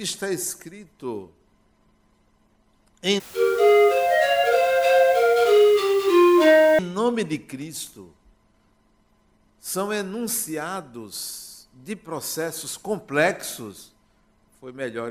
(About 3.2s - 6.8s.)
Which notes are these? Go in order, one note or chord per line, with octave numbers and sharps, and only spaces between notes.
G4 A#4
G#4 F5
C5
D#5
C#5
A#4
C5
C5
A#4
A#4
G#4
G4
G4
F4
D#4 D#5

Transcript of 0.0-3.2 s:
está escrito em